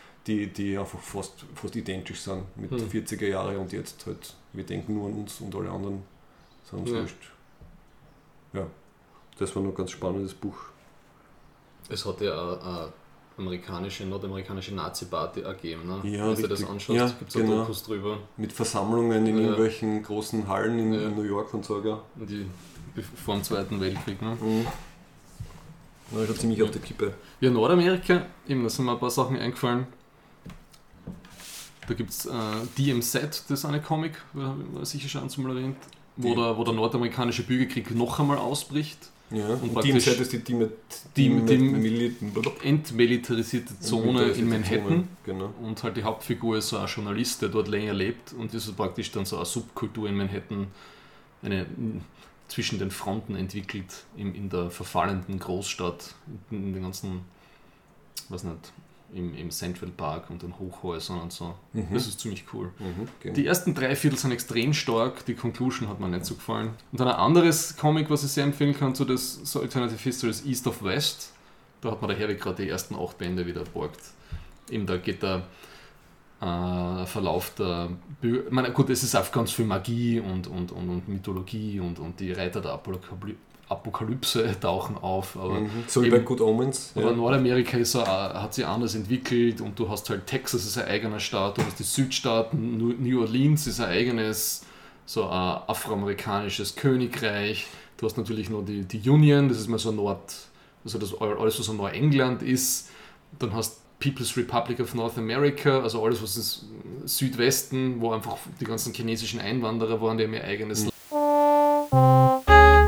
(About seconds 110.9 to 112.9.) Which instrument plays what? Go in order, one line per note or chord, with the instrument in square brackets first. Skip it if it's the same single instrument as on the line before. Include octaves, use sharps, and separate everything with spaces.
[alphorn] D4
[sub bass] C3 [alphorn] C4
[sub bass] D2 [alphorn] C#4 [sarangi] G#4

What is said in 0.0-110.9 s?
die, die einfach fast, fast identisch sind mit hm. 40er Jahre und jetzt halt, wir denken nur an uns und alle anderen uns ja. wurscht. Ja, das war noch ein ganz spannendes Buch. Es hat ja eine amerikanische, nordamerikanische Nazi-Party ergeben. Ne? Ja, Wenn du das anschaust, ja, gibt es genau. Dokus drüber. Mit Versammlungen in ja. irgendwelchen großen Hallen in, ja. New York und so. Ja. Die, vor dem Zweiten Weltkrieg. Ne? Mhm. Ja, schon ziemlich auf der Kippe. Ja, Nordamerika, eben, da sind mir ein paar Sachen eingefallen. Da gibt es äh, DMZ, das ist eine Comic, sicher schon einmal erwähnt, wo der, wo der nordamerikanische Bürgerkrieg noch einmal ausbricht. Ja, und, und DMZ ist die, die, die, die, entmilitarisierte Zone in Manhattan. Zone, genau. Und halt die Hauptfigur ist so ein Journalist, der dort länger lebt und ist praktisch dann so eine Subkultur in Manhattan, eine zwischen den Fronten entwickelt in, in der verfallenden Großstadt, in den ganzen, was nicht, im, im Central Park und den Hochhäusern und so. Mhm. Das ist ziemlich cool. Mhm, genau. Die ersten drei Viertel sind extrem stark, die Conclusion hat mir nicht so gefallen. Und dann ein anderes Comic, was ich sehr empfehlen kann, so das so Alternative History ist East of West. Da hat man der Herweg gerade die ersten acht Bände wieder borgt. Eben da geht der äh, Verlauf der Bü ich meine, gut, es ist auch ganz viel Magie und, und, und, und Mythologie und, und die Reiter der Apokalypse Apokalypse tauchen auf. Aber mhm. So wie bei Good Omens. Aber ja. Nordamerika ist, hat sich anders entwickelt und du hast halt Texas ist ein eigener Staat, du hast die Südstaaten, New Orleans ist ein eigenes so ein afroamerikanisches Königreich. Du hast natürlich noch die, die Union, das ist mal so Nord, also das alles, was so Nordengland ist. Dann hast People's Republic of North America, also alles, was ist Südwesten, wo einfach die ganzen chinesischen Einwanderer waren, die haben ihr eigenes mhm.